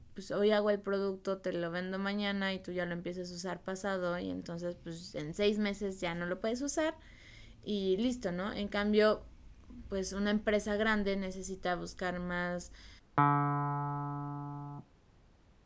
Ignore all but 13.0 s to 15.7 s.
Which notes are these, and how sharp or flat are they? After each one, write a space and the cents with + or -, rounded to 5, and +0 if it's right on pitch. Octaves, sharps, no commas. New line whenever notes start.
D3 -40